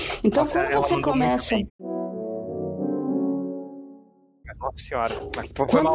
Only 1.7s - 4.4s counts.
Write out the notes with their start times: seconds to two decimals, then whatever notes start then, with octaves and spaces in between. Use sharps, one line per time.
1.80 F#3 B3 E4
2.12 A2 F#3 A3
2.44 F#2 D#3 F#3 A#3
2.76 D3 G3 C4
3.06 F#3 A3 C#4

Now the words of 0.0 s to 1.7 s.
Então, Nossa, quando você começa.